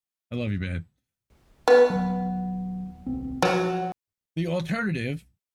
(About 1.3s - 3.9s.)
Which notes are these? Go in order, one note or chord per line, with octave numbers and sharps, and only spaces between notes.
B3
D#1 F#3
D1 B1 C4
F3 F#3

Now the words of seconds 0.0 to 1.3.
I love you, man.